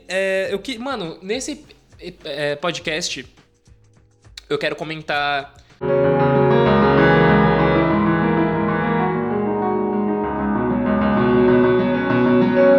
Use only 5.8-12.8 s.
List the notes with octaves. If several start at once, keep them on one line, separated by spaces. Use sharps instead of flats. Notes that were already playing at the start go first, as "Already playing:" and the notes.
Already playing: E2 C#3 F#3
C#4
E2
C#3
F#3
A#3
C#2
C#3
E3
A#3
C#2
C#3
E3
E4
G#2
E3
A#3
E4
G#2
E3
A#3
F#4
A#2
G#3
D#4
F#4
A#2
G#3
D#4
C#2
C#2
B2
F#3
C#2
C#2
B2
F#3
B2
B2
F#3
C#4
B2
B2
F#3
C#4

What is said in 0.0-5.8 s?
É, eu que, mano, nesse é, podcast eu quero comentar